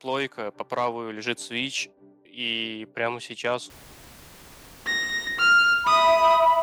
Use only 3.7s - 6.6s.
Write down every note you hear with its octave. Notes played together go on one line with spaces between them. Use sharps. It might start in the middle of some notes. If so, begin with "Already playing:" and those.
A#6
F6
E5 B5 D#6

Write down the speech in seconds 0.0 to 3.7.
плойка, по правую лежит Switch, и прямо сейчас